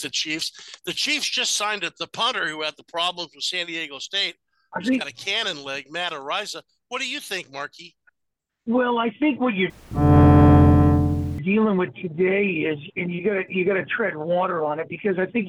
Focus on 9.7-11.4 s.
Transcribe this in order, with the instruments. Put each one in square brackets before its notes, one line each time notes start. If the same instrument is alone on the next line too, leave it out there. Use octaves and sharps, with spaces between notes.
[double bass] F1 D3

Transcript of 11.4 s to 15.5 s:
dealing with today is, and you got to you got to tread water on it because I think